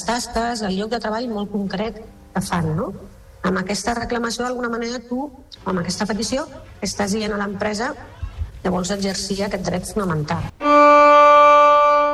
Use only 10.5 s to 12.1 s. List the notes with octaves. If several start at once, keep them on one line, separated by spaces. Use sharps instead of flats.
D4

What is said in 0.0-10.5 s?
tasques, del lloc de treball molt concret que fan, no? Amb aquesta reclamació, d'alguna manera, tu, amb aquesta petició, estàs dient a l'empresa que vols exercir aquest dret fonamental.